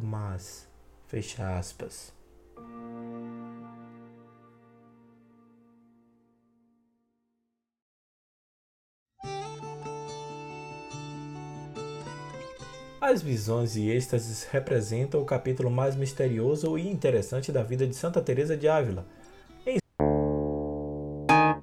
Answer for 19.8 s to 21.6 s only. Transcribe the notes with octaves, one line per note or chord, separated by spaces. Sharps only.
D2
D#3 G#5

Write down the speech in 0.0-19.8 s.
mais. Fecha aspas. As visões e êxtases representam o capítulo mais misterioso e interessante da vida de Santa Teresa de Ávila. Em